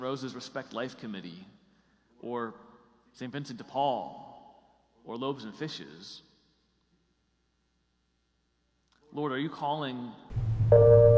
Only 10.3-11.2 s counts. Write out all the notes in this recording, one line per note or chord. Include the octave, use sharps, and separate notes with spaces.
A2
A2
A#4 D5
A2